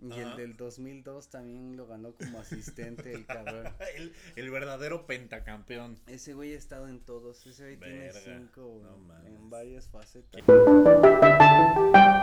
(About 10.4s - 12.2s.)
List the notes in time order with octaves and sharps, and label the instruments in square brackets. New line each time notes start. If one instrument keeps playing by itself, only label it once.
[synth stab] A2 [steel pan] B4
[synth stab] D4
[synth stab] E3 [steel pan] D5
[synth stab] G4 [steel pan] E5
[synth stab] D3 [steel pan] E5
[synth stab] D3 [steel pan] A5
[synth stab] E3
G4
[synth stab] G3 [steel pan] G5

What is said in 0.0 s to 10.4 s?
Y el del 2002 también lo ganó como asistente el cabrón. el, el verdadero pentacampeón. Ese güey ha estado en todos. Ese güey Verga, tiene cinco no en varias facetas.